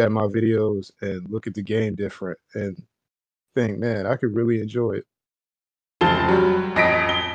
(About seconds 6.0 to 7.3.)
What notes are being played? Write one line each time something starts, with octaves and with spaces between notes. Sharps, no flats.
F1 C#2 F3 A5 G7
F#3 G3
A1 F2 D#5 A#6 B6 D7
G7